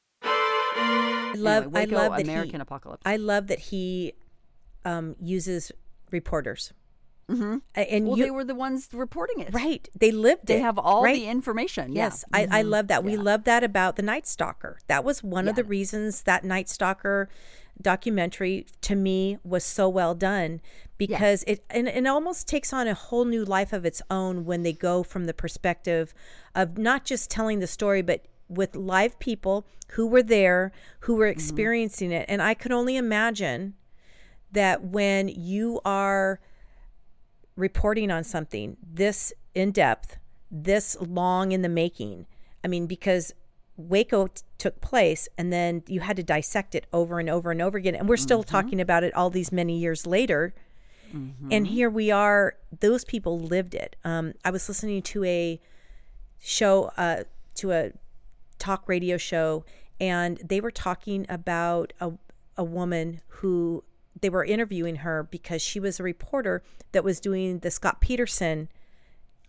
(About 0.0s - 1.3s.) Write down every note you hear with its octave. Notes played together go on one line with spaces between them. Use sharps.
A4 B4 C5 D5 C6
A#3 A#4 B4 D5 C6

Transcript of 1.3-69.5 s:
love anyway, I love that American he, Apocalypse. I love that he um, uses reporters. Mm-hmm. And well, you they were the ones reporting it. right, they lived it. They it. have all right? the information. Yes, yeah. Mm-hmm. I, I love that. We love that about the Night Stalker. That was one of the reasons that Night Stalker documentary to me was so well done because it and it almost takes on a whole new life of its own when they go from the perspective of not just telling the story but with live people who were there who Mm-hmm. were experiencing it and I could only imagine that when you are reporting on something this in depth, this long in the making. I mean, because Waco t- took place and then you had to dissect it over and over and over again. And we're still talking about it all these many years later. And here we are, those people lived it. Um, I was listening to a show, uh, to a talk radio show, and they were talking about a, a woman who they were interviewing her because she was a reporter that was doing the Scott Peterson